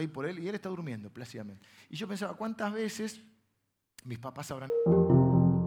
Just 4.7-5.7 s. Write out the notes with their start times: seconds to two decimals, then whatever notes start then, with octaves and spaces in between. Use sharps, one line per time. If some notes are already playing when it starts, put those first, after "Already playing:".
Already playing: A#4
4.86 F2
4.92 G4
5.09 C3 F4
5.33 F2